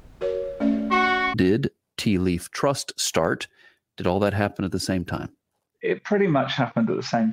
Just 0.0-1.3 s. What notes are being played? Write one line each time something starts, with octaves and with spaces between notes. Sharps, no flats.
F#4 A#4 C#5
A3 C#4 D5
F#4 C#6